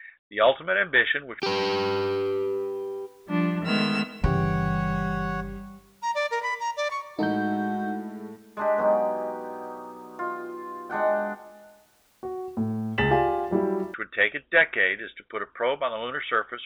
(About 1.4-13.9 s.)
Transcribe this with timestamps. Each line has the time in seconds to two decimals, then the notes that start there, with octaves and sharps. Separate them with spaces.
1.43 G4 B4
3.28 F3 G3 D4
3.63 D#3 G#3 A3 B3 E6 F6
4.24 G1 C#3 E3 G3 G4 C#5 F#5
6.02 A#5
6.15 D5
6.31 A#4
6.43 B5
6.60 A#5
6.77 D5
6.91 C#6
7.19 A2 G#3 D#4 E4 F#4 A4 G6
8.57 G#3 D4 G4
8.78 B2 F#3 D#4 G4
10.19 F4
10.89 G#3 D4 F#5 G5
12.23 F#4
12.57 A2
12.98 C#2 G#4 A6 B6 E7 F#7
13.10 F4 G4 D5 F5 G#5
13.51 F#3 G3 E4 G4